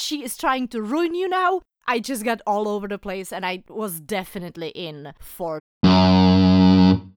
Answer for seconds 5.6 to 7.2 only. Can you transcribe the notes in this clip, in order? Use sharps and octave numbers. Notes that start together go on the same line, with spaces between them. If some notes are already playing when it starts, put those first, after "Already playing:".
F#2